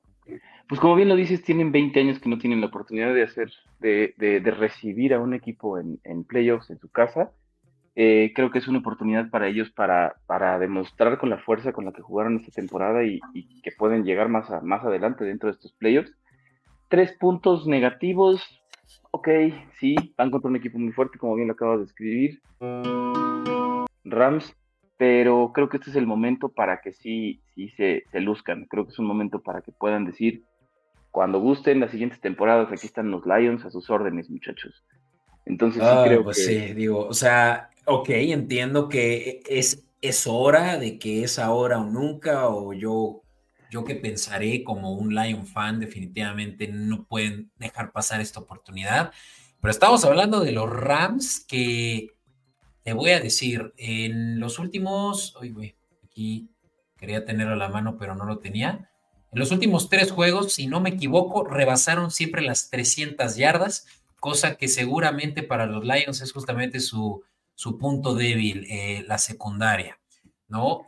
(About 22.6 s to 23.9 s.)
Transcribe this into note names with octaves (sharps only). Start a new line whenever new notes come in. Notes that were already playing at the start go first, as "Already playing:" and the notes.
Already playing: B2 F#4
B3
D#4
B3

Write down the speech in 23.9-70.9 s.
Rams, pero creo que este es el momento para que sí, sí se, se luzcan. Creo que es un momento para que puedan decir, cuando gusten las siguientes temporadas, aquí están los Lions a sus órdenes, muchachos. Entonces sí ah, creo pues que... Sí, digo, o sea, ok, entiendo que es, es hora de que es ahora o nunca, o yo, yo que pensaré como un Lion fan, definitivamente no pueden dejar pasar esta oportunidad. Pero estamos hablando de los Rams que te voy a decir, en los últimos, uy, aquí quería tenerlo a la mano, pero no lo tenía. En los últimos tres juegos, si no me equivoco, rebasaron siempre las 300 yardas, cosa que seguramente para los Lions es justamente su, su punto débil, eh, la secundaria, ¿no?